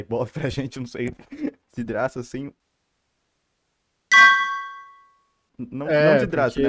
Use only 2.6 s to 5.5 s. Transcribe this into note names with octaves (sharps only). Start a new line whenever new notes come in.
C#6 G6 B6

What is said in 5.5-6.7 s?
Não, é, não de graça, né?